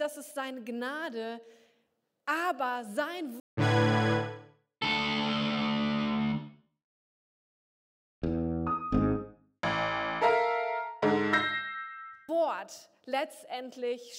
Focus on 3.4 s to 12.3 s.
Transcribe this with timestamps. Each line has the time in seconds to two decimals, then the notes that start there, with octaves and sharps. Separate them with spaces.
3.57 A2 D3 B4 G#6
4.82 D2 A4
8.23 E2
8.67 D#6
8.92 G#1 G#2 G#3 C4
9.63 A1
10.21 A4 A#4 E5 F5 A#5 F6
11.02 G#2 D3 G#3
11.33 E6 G6 A#6 C7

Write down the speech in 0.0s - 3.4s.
das ist seine Gnade, aber sein